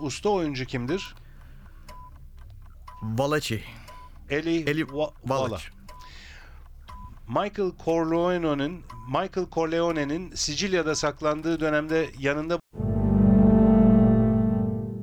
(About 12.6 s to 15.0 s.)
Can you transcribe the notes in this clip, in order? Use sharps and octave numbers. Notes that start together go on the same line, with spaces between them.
G1 A#2 G3 A3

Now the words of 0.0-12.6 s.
usta oyuncu kimdir? Valachi. Eli, Eli. Valachi. Michael Corleone'nin Michael Corleone'nin Sicilya'da saklandığı dönemde yanında